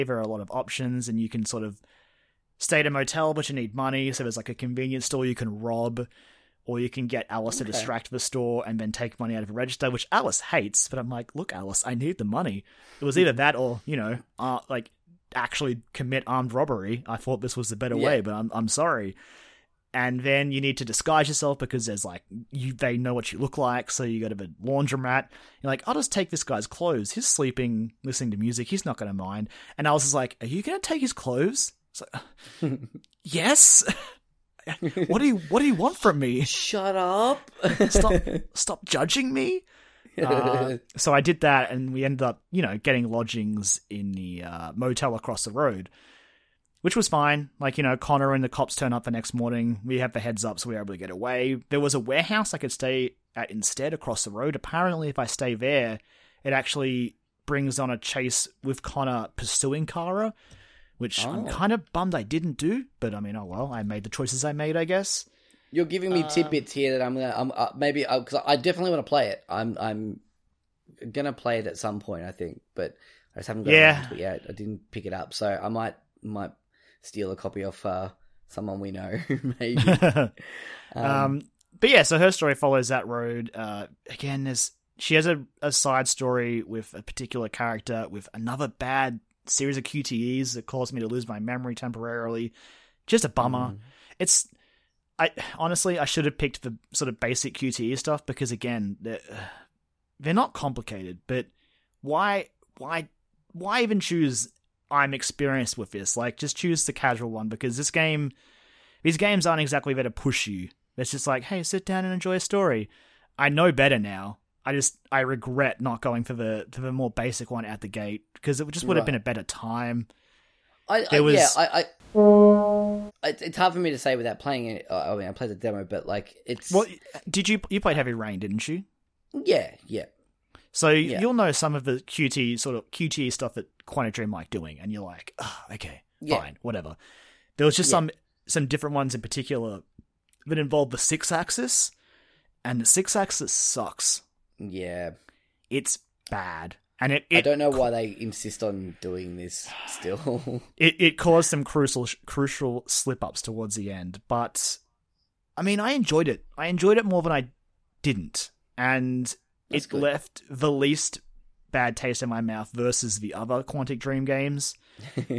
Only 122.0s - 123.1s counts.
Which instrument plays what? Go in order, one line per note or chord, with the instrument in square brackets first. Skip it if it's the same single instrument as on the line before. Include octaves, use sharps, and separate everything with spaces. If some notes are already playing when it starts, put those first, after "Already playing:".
[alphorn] G#3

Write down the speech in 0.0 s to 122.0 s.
There are a lot of options, and you can sort of stay at a motel, but you need money. So there's like a convenience store you can rob, or you can get Alice to distract the store and then take money out of a register, which Alice hates. But I'm like, look, Alice, I need the money. It was either that or you know, uh, like actually commit armed robbery. I thought this was the better Yeah. way, but I'm I'm sorry. And then you need to disguise yourself because there's like you they know what you look like, so you go to the laundromat. You're like, I'll just take this guy's clothes. He's sleeping, listening to music. He's not going to mind. And Alice is like, Are you going to take his clothes? It's like, yes. what do you What do you want from me? Shut up. Stop Stop judging me. Uh, so I did that, and we ended up, you know, getting lodgings in the uh, motel across the road, which was fine. Like, you know, Connor and the cops turn up the next morning. We have the heads up, so we're able to get away. There was a warehouse I could stay at instead across the road. Apparently, if I stay there, it actually brings on a chase with Connor pursuing Kara, which I'm Oh. kind of bummed I didn't do. But I mean, oh well, I made the choices I made, I guess. You're giving Uh, me tidbits here that I'm gonna, I'm uh, maybe because I definitely want to play it. I'm, I'm gonna play it at some point, I think, but I just haven't got Yeah. it yet. I didn't pick it up, so I might, might steal a copy off uh, someone we know, maybe. Um, but yeah, so her story follows that road. Uh, again, there's she has a, a side story with a particular character with another bad series of QTEs that caused me to lose my memory temporarily. Just a bummer. It's I honestly I should have picked the sort of basic QTE stuff because again they're, they're not complicated. But why why why even choose? I'm experienced with this. Like just choose the casual one because this game these games aren't exactly there to push you. It's just like, hey, sit down and enjoy a story. I know better now. I just I regret not going for the for the more basic one at the gate because it just would have Right. been a better time. I, I was- yeah, I, I,